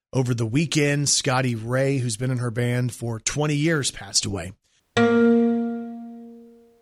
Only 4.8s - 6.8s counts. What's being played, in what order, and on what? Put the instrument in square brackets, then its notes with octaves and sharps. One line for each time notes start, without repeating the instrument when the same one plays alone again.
[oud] A#3